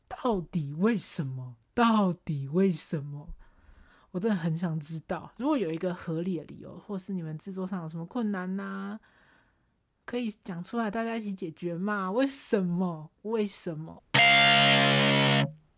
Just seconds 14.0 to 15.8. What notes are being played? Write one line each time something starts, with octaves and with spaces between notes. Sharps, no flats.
C#2 F5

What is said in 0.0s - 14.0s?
到底为什么？到底为什么？我真的很想知道，如果有一个合理的理由，或是你们制作上有什么困难呐，可以讲出来，大家一起解决嘛？为什么？为什么？